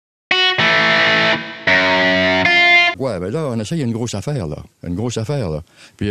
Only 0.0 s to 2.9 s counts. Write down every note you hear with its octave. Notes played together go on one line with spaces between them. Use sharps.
F#4
E3 A3
F#2
F4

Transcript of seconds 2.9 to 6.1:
quoi. Ben là, on essaye une grosse affaire, là. Une grosse affaire, là. Puis